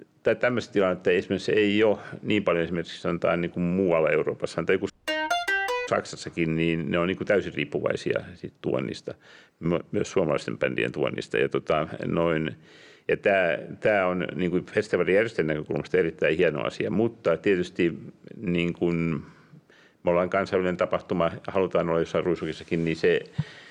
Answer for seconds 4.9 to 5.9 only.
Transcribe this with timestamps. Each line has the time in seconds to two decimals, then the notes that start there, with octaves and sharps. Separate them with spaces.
5.08 D#4
5.30 F5
5.48 G4
5.68 B4